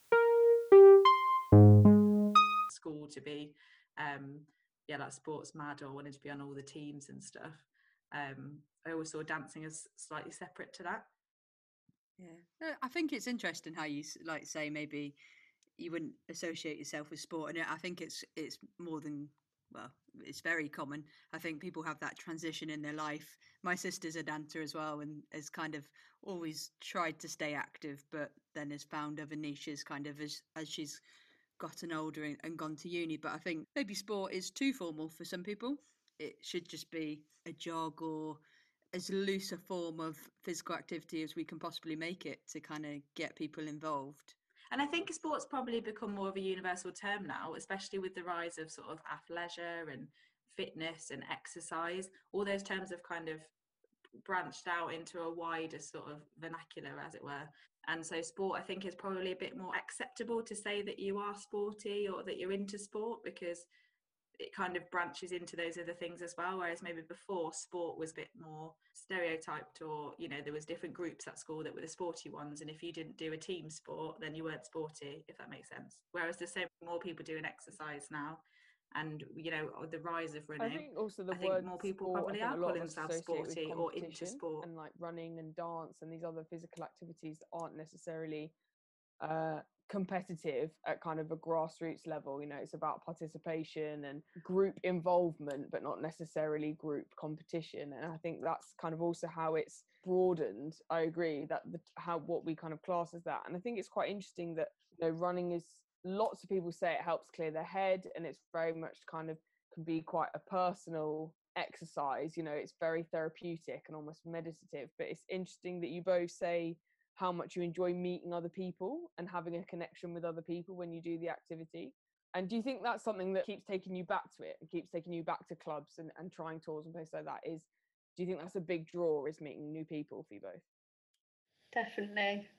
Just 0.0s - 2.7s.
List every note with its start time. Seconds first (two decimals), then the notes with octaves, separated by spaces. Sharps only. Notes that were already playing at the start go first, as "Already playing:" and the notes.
0.12 A#4
0.72 G4
1.05 C6
1.52 G#2
1.85 G#3
2.35 D#6